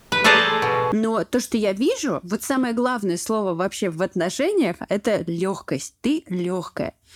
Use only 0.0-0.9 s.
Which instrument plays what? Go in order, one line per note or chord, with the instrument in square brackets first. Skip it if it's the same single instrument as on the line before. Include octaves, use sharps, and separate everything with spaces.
[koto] B4
G#4 A4 C5 D5 A5 A#5
B2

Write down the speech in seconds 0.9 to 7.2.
Но то, что я вижу, вот самое главное слово вообще в отношениях, это легкость. Ты легкая.